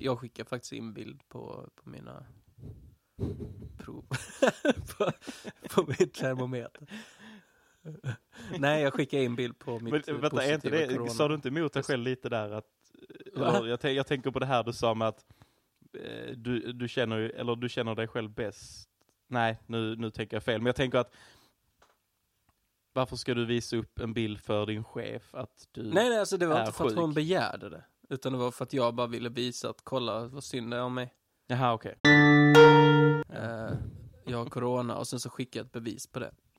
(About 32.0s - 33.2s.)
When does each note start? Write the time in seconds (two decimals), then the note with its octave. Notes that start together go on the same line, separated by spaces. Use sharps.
32.05 D3 A6 B6
32.55 A#4